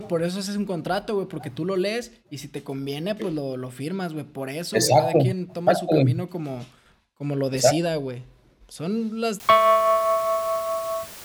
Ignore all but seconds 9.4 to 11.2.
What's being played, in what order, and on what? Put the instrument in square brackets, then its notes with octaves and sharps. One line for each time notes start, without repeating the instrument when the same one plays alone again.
[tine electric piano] E5 C#6